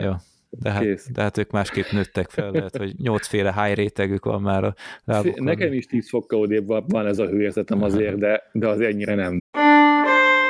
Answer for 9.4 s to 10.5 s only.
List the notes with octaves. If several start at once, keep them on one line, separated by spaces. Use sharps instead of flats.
D4
C5